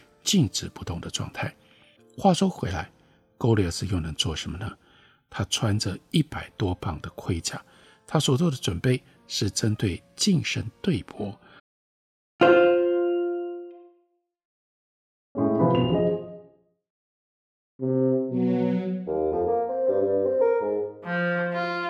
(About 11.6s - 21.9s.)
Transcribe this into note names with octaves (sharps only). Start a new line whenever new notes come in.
F4 C5
A2 G#3 C#4
C3 F3 F4 B4 B5
B1 F7
F3 G#4 D#5
C3
B2 F#3
D#2
F2
A#3
C4
G2
G2
C4
A#4
G#2
F3
F4